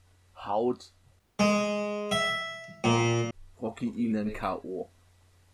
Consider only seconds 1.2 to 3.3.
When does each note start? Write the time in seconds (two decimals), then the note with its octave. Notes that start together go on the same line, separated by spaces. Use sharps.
1.39 G#3
2.11 E5
2.84 A#2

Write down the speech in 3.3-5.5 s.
Rocky ihn dann K.O.